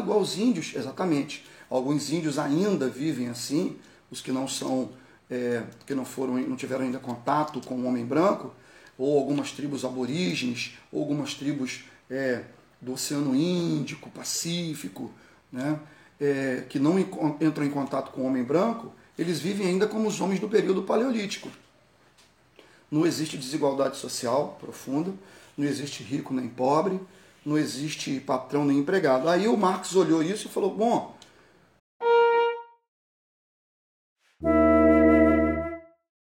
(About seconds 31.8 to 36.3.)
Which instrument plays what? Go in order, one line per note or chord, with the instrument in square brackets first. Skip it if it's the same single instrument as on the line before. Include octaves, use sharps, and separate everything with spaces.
[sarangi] A#4
[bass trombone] D#2 [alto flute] E4